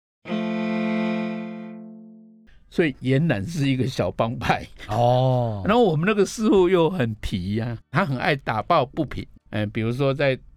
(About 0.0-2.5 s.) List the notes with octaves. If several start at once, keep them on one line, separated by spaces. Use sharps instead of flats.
F3 A3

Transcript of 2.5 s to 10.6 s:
所以俨然是一个小帮派。哦， 然后我们那个师傅又很皮呀、他很爱打抱不平。嗯、比如说在